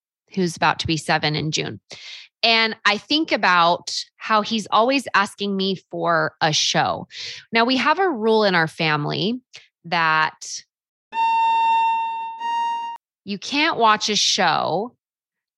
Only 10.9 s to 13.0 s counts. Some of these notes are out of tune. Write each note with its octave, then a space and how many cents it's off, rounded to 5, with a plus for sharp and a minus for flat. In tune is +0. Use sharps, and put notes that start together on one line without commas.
A#5 -45
A#5 +0